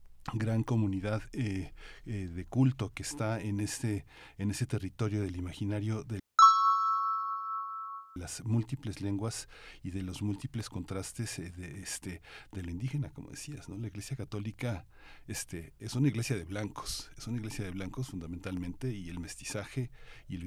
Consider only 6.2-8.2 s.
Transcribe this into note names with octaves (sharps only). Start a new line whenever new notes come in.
C#6 E6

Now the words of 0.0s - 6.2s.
gran comunidad eh, eh, de culto que está en este en ese territorio del imaginario de